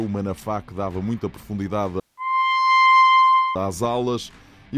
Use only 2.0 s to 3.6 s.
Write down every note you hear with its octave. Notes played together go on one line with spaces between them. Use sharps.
C6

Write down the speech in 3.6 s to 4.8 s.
às alas e,